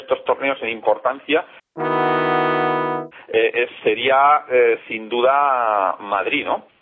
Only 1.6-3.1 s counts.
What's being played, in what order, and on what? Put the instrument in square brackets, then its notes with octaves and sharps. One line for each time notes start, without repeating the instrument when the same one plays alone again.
[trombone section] D#3 B3 E4 F#4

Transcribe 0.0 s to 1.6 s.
estos torneos en importancia